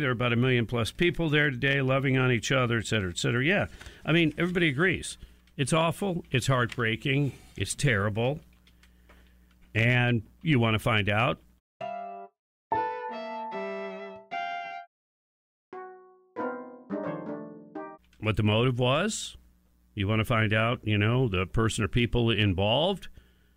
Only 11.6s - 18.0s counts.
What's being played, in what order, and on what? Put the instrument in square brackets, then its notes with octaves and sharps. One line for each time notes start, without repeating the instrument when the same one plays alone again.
[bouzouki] G3 E5 F5
[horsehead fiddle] A4 B4 [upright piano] A5
[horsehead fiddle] A#3 E5
G3 E5
F5 G5
[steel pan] F#4
B3 C4 D#4 F4 A#4 B4
G3 G#3 D4 D#4
D#3 F3 D4 C5 C#5
A3 D4
D#4 G4